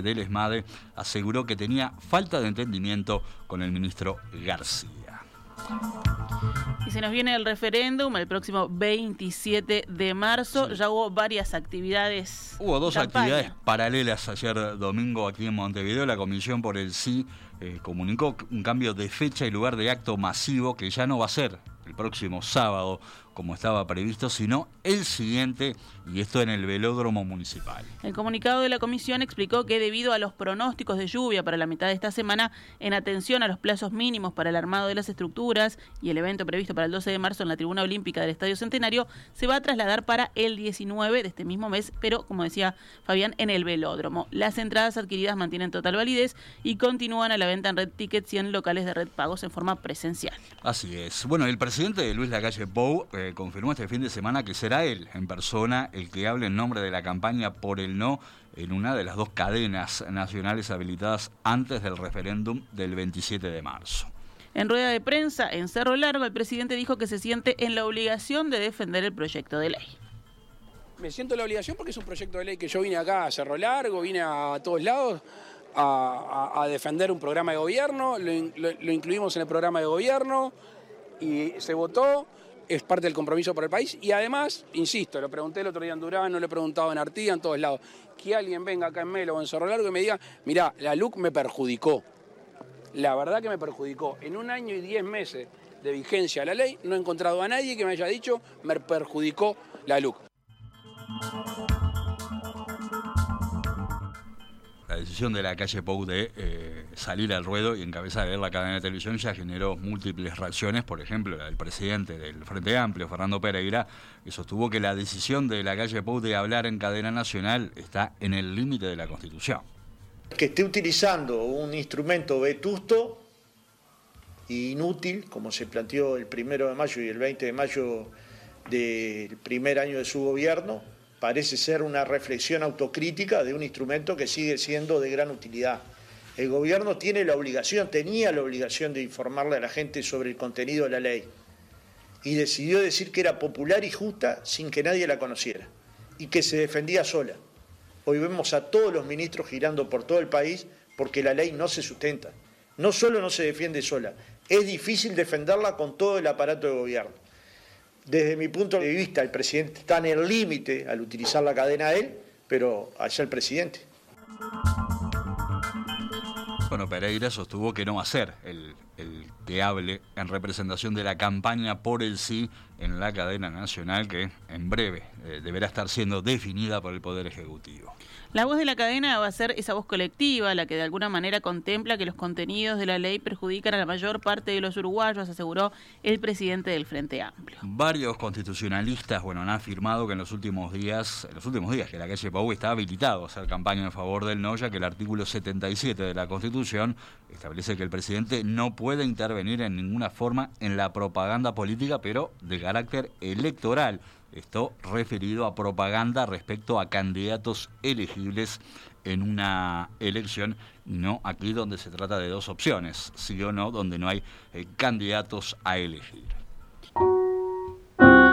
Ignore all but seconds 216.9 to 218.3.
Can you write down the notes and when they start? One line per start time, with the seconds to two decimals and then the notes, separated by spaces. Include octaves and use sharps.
216.96 F#4 A#5
218.00 C2 C4 F4 F#4